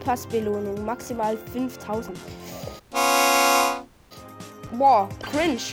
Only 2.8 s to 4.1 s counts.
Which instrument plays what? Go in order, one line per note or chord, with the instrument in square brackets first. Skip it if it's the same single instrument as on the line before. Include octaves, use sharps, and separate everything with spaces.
[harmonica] B3 C#4 F4